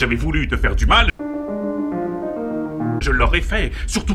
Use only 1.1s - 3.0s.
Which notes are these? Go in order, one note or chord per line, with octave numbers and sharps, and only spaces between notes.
D4
D4
G#3
D4
D4
F3
F3
D#4
A#3
D#3
D#3
A#2